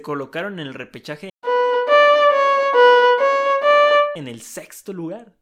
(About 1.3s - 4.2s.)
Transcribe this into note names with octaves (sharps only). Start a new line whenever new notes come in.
B4
D5
C#5
B4
C#5
D5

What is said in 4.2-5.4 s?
en el sexto lugar.